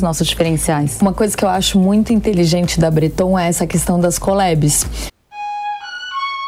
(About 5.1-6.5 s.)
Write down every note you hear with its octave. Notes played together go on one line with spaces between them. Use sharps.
G#5
F#6
C#6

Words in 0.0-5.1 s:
nossos diferenciais. Uma coisa que eu acho muito inteligente da Breton é essa questão das collabs.